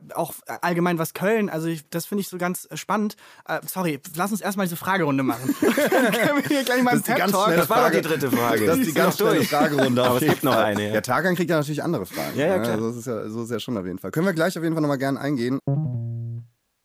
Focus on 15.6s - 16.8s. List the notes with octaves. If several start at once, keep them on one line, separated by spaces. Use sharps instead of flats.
C#3
D#3
B2
A#2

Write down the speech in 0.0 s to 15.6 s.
auch allgemein was Köln, also ich, das finde ich so ganz äh, spannend. Äh, sorry, lass uns erstmal diese Fragerunde machen. Dann können wir hier gleich mal Das einen ist die ganz schnelle Das war doch Frage. die dritte Frage. Das ist die ganz schnelle. Fragerunde. Aber es gibt noch eine, ja. Ja, Tarkan kriegt ja natürlich andere Fragen. Ja, ja, klar. Also das ist ja, so ist ja schon auf jeden Fall. Können wir gleich auf jeden Fall nochmal gerne eingehen.